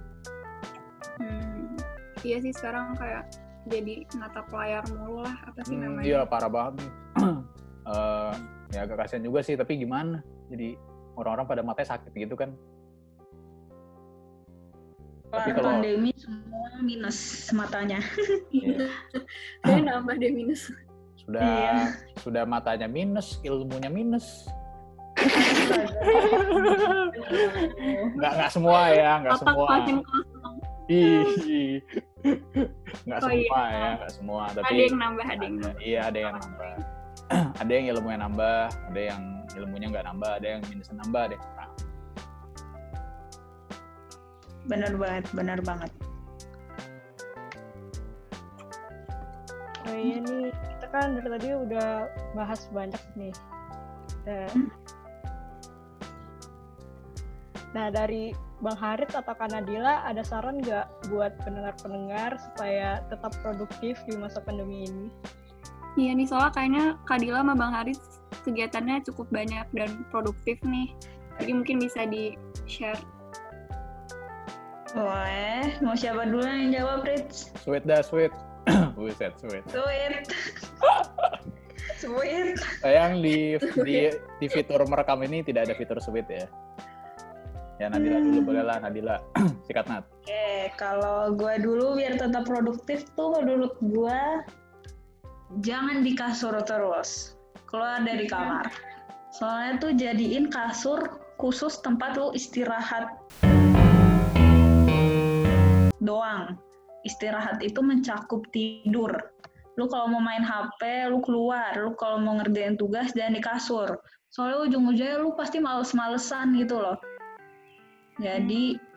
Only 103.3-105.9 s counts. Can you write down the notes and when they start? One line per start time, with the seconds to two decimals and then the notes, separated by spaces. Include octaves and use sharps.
103.43 F#2 D3 F#3
103.74 G#1 G2 F3
104.35 E2
104.87 D#3
105.44 F#2